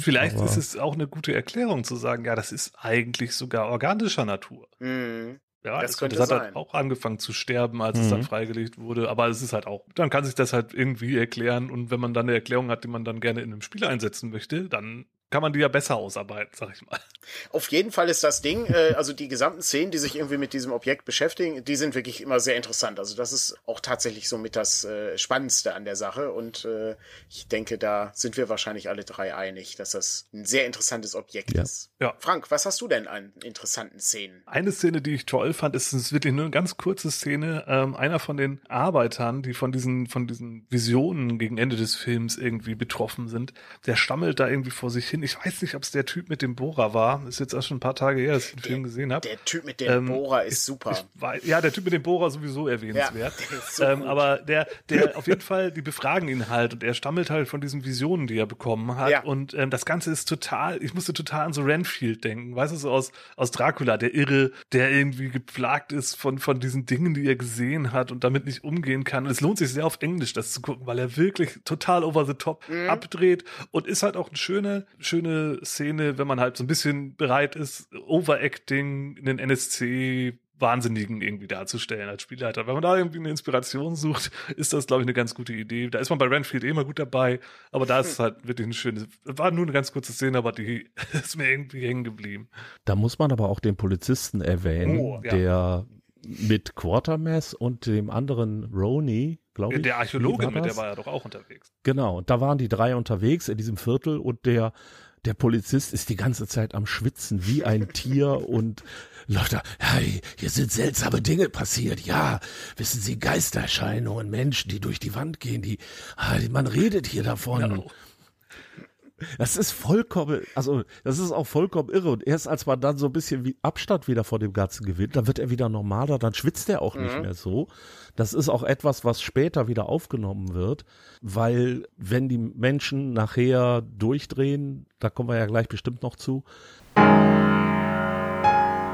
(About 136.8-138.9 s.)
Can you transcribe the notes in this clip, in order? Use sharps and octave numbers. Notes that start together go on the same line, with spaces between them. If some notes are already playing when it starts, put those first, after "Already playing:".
F#2 D#3 G#3 G#5
G#5